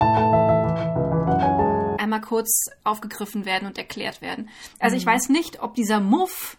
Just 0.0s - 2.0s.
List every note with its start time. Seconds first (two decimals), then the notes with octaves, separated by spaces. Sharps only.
0.01 A2 A5
0.17 A3 A5
0.32 E3 E5
0.48 E3 E5
0.64 E3
0.81 E3
0.96 C#2
1.12 E3
1.27 F#2 F#5
1.42 C#4 G#5
1.58 G#3 A5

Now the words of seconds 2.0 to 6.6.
einmal kurz aufgegriffen werden und erklärt werden. Also mhm. ich weiß nicht, ob dieser Muff,